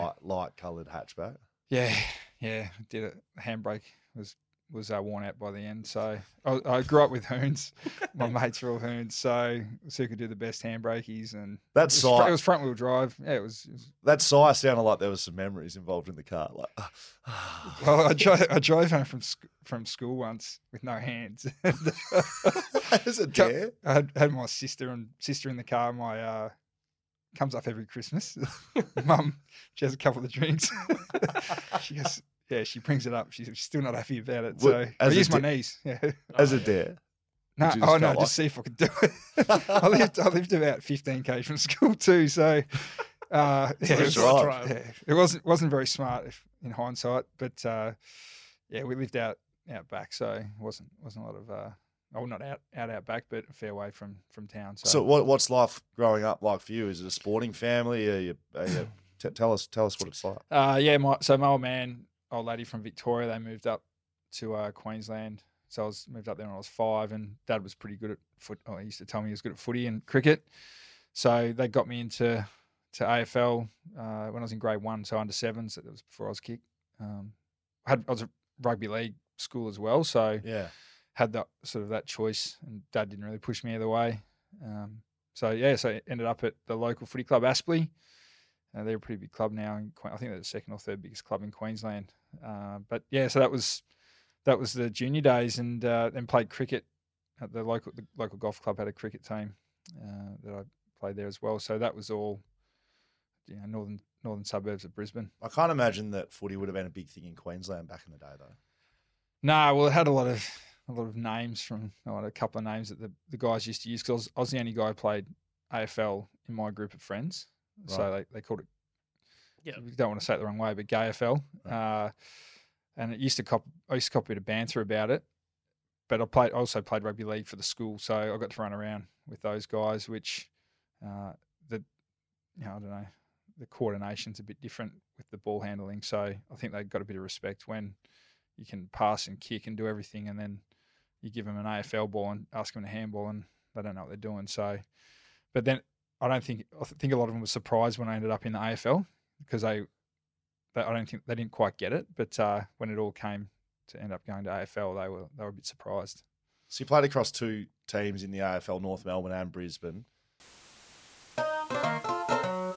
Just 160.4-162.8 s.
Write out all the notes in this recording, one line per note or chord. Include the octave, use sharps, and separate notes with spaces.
D#4
C4 D4
D#3 A#3 A#4
F4 A4
C4 D#4 A4 A#4
F#3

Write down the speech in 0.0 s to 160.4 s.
light, light coloured hatchback. Yeah, yeah. Did it. Handbrake was was uh, worn out by the end. So I, I grew up with hoons. My mates were all hoons, so so who could do the best handbrakies and That it was, size, it was front wheel drive. Yeah, it was. It was that size sounded like there was some memories involved in the car. Like, well, I drove I drove home from sc- from school once with no hands. is it dare? I had, had my sister and sister in the car. My uh, comes up every Christmas. Mum, she has a couple of drinks. she goes, yeah, she brings it up. She's still not happy about it. So What- I as use my di- knees. Yeah. As a dare. No, you oh no, like- just see if I could do it. I lived I lived about fifteen k from school too, so uh, yeah, it, was, right. yeah, it wasn't wasn't very smart if, in hindsight, but uh, yeah, we lived out out back, so it wasn't wasn't a lot of uh, oh not out out out back, but a fair way from from town. So, So, what, what's life growing up like for you? Is it a sporting family? Are you, are you, t- tell us, tell us what it's like. Uh, yeah, my so my old man, old lady from Victoria, they moved up to uh, Queensland. So I was moved up there when I was five, and Dad was pretty good at foot. Oh, he used to tell me he was good at footy and cricket. So they got me into to AFL uh, when I was in grade one, so under sevens. That was before I was kicked. Um, I had I was a rugby league school as well, so Yeah. had that sort of that choice, and Dad didn't really push me either way. Um, so yeah, so ended up at the local footy club Aspley. Uh, they're a pretty big club now. In, I think they're the second or third biggest club in Queensland. Uh, but yeah, so that was that was the junior days, and uh, then played cricket at the local the local golf club had a cricket team uh, that I played there as well. So that was all you know northern northern suburbs of Brisbane. I can't imagine that footy would have been a big thing in Queensland back in the day, though. No, well, it had a lot of a lot of names from had a couple of names that the, the guys used to use because I was, I was the only guy who played AFL in my group of friends. So they, they called it. Yeah. don't want to say it the wrong way, but gay AFL. Uh, and it used to cop. I used to cop a bit of banter about it. But I played. I also played rugby league for the school, so I got to run around with those guys. Which, uh, the, you know, I don't know, the coordination's a bit different with the ball handling. So I think they got a bit of respect when you can pass and kick and do everything, and then you give them an AFL ball and ask them to handball, and they don't know what they're doing. So, but then I don't think I think a lot of them were surprised when I ended up in the AFL because they, they I don't think they didn't quite get it. But uh, when it all came to end up going to AFL, they were they were a bit surprised. So you played across two teams in the AFL, North Melbourne and Brisbane.